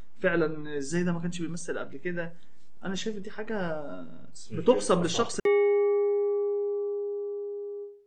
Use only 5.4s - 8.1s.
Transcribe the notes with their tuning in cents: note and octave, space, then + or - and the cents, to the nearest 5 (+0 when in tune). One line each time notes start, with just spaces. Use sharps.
G#4 -30